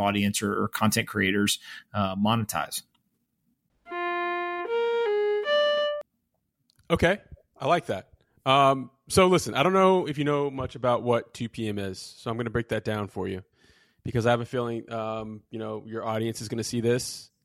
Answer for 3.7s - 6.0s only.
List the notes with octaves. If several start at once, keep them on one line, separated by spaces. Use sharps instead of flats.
F4
A#4
G#4
D5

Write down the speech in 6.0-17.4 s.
Okay, I like that. Um, so listen, I don't know if you know much about what 2 p.m. is, so I'm going to break that down for you because I have a feeling, um, you know, your audience is going to see this